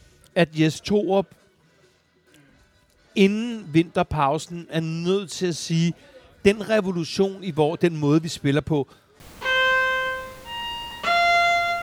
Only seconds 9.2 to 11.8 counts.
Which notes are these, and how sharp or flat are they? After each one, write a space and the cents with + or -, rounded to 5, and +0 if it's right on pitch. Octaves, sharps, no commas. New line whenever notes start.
C5 -10
A#5 +15
F5 -15